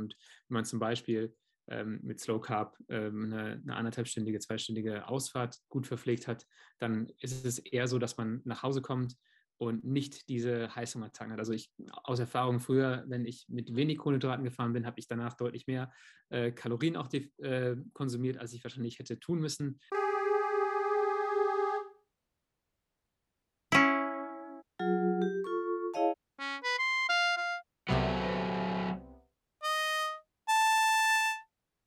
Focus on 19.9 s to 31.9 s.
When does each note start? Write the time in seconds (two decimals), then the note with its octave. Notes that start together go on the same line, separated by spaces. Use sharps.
19.92 G4 G#4
23.72 C#4 E4
24.79 F#3 F4 G#4
25.22 G4
25.44 F4 A4 C#6
25.94 E4 G#4 C#5 D#5 F5 A5
26.39 C#4
26.64 B4
26.78 C6
27.09 F5
27.37 F5
27.89 C2 C3 F#3 A3 B3
29.63 D#5
30.49 A5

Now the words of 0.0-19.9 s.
Und wenn man zum Beispiel ähm, mit Slow Carb ähm, eine, eine anderthalbstündige, zweistündige Ausfahrt gut verpflegt hat, dann ist es eher so, dass man nach Hause kommt und nicht diese Heißhungerattacken hat. Also ich aus Erfahrung früher, wenn ich mit wenig Kohlenhydraten gefahren bin, habe ich danach deutlich mehr äh, Kalorien auch äh, konsumiert, als ich wahrscheinlich hätte tun müssen.